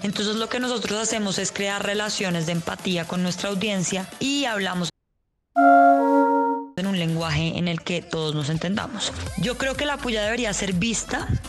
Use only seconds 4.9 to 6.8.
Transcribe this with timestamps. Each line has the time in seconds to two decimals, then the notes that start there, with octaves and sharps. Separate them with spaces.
5.57 C#4 F5
6.00 A#4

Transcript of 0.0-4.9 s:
Entonces lo que nosotros hacemos es crear relaciones de empatía con nuestra audiencia y hablamos